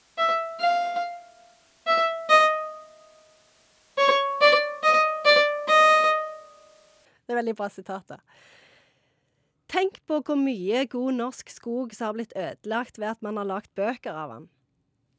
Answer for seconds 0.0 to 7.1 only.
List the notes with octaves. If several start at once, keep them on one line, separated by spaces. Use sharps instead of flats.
E5
F5
E5
D#5
C#5
D5
D#5
D5
D#5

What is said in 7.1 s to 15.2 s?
Det er veldig bra sitat. da. Tenk på hvor mye god norsk skog som har blitt ødelagt ved at man har lagd bøker av den.